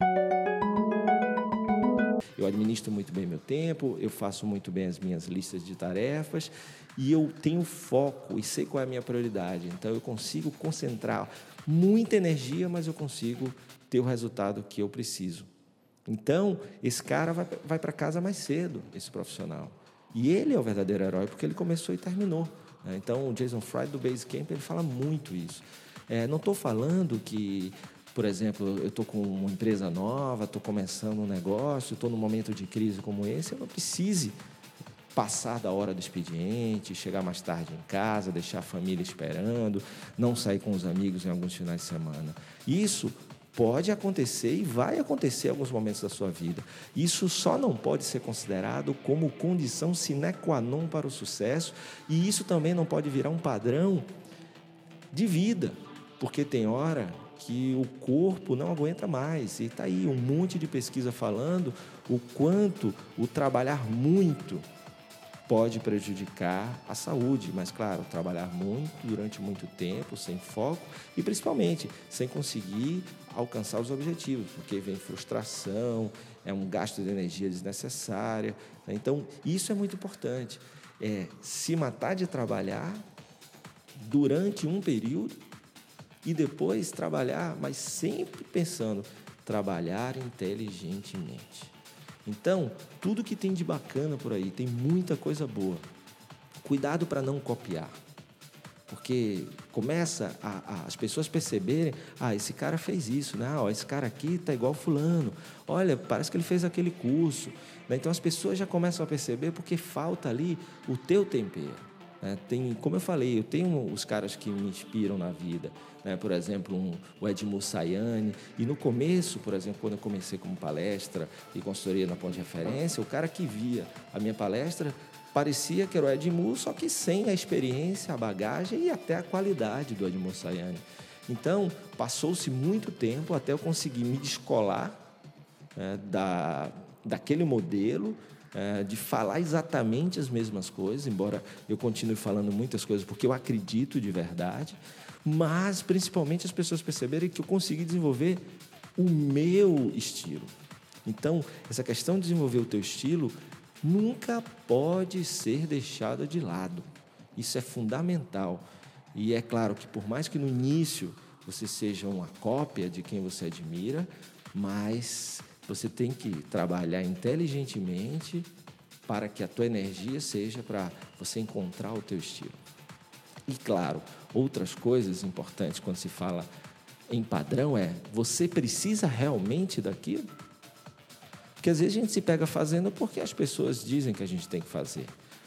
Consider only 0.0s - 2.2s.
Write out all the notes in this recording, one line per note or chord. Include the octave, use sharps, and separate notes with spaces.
F#3 F#5
D5
F#5
G#4
G#3 B5
A3 B5
G#4
F#5
B4
B5
A3 B5
G#3 F#5
B3 B5
A3 B4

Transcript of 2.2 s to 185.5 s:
eu administro muito bem meu tempo, eu faço muito bem as minhas listas de tarefas e eu tenho foco e sei qual é a minha prioridade. Então eu consigo concentrar muita energia, mas eu consigo ter o resultado que eu preciso. Então, esse cara vai, vai para casa mais cedo, esse profissional. E ele é o verdadeiro herói, porque ele começou e terminou. Né? Então, o Jason Fry do Basecamp, ele fala muito isso. É, não estou falando que, por exemplo, eu estou com uma empresa nova, estou começando um negócio, estou num momento de crise como esse, eu não precise passar da hora do expediente, chegar mais tarde em casa, deixar a família esperando, não sair com os amigos em alguns finais de semana. Isso pode acontecer e vai acontecer em alguns momentos da sua vida. Isso só não pode ser considerado como condição sine qua non para o sucesso, e isso também não pode virar um padrão de vida, porque tem hora que o corpo não aguenta mais. E está aí um monte de pesquisa falando o quanto o trabalhar muito pode prejudicar a saúde, mas claro, trabalhar muito durante muito tempo, sem foco e principalmente sem conseguir alcançar os objetivos, porque vem frustração, é um gasto de energia desnecessária. Né? Então, isso é muito importante. É se matar de trabalhar durante um período e depois trabalhar, mas sempre pensando trabalhar inteligentemente. Então, tudo que tem de bacana por aí, tem muita coisa boa. Cuidado para não copiar. Porque começa a, a, as pessoas perceberem, ah, esse cara fez isso, né? Ah, ó, esse cara aqui tá igual fulano. Olha, parece que ele fez aquele curso. Né? Então as pessoas já começam a perceber porque falta ali o teu tempero. Né? Tem, como eu falei, eu tenho os caras que me inspiram na vida. Né? Por exemplo, um, o Edmur Sayane. E no começo, por exemplo, quando eu comecei como palestra e consultoria na ponto de referência, o cara que via a minha palestra parecia que era o Edmur, só que sem a experiência, a bagagem e até a qualidade do Edmur Sayane. Então, passou-se muito tempo até eu conseguir me descolar né, da, daquele modelo é, de falar exatamente as mesmas coisas, embora eu continue falando muitas coisas porque eu acredito de verdade, mas principalmente as pessoas perceberem que eu consegui desenvolver o meu estilo. Então, essa questão de desenvolver o teu estilo nunca pode ser deixada de lado. Isso é fundamental. E é claro que por mais que no início você seja uma cópia de quem você admira, mas você tem que trabalhar inteligentemente para que a tua energia seja para você encontrar o teu estilo. E claro, outras coisas importantes quando se fala em padrão é você precisa realmente daquilo? Porque às vezes a gente se pega fazendo porque as pessoas dizem que a gente tem que fazer.